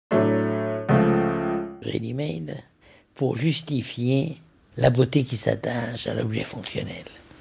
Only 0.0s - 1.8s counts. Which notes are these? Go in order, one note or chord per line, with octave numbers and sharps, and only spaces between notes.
A2 F#3 A3 D4
C#2 C#3 F3 A3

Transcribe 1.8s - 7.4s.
ready-made justifier la beauté qui s'attache à l'objet fonctionnel.